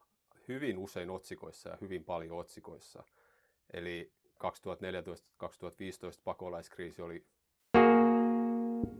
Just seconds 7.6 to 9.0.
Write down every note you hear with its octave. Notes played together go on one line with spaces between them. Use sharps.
A#3 F#4 G#4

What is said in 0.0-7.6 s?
hyvin usein otsikoissa ja hyvin paljon otsikoissa. Eli 2014-2015 pakolaiskriisi oli